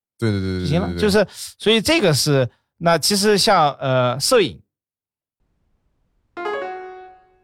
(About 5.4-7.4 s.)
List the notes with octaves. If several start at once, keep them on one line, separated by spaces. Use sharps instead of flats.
F4
G#4
C#5
F#4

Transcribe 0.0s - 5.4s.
对对对对，行了，就是所以这个是那其实像呃摄影，